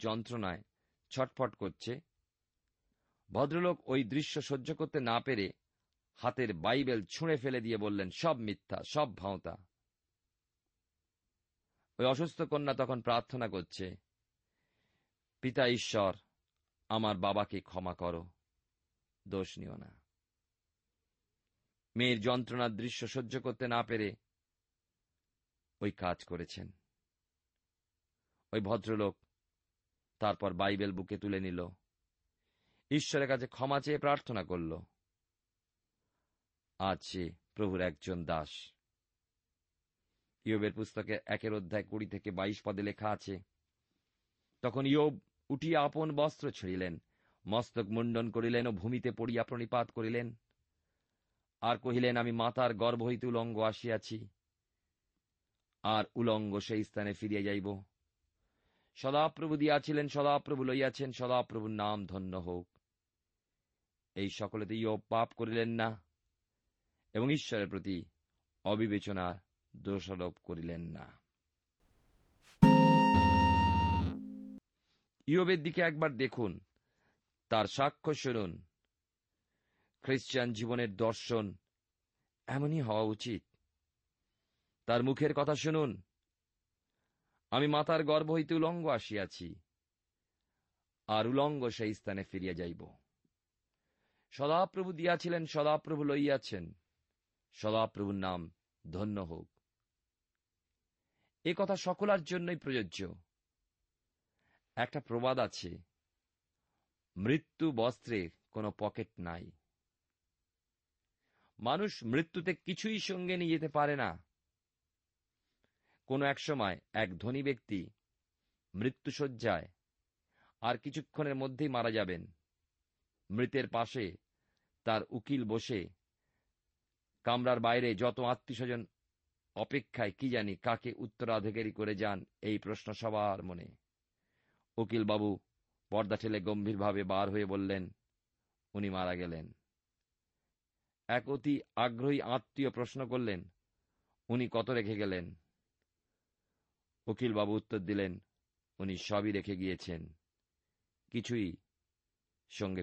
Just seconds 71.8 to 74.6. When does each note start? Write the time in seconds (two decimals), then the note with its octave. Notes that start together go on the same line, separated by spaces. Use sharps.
72.63 D#3 F3 G#3 A#3 C4 A#5
73.14 E2 G2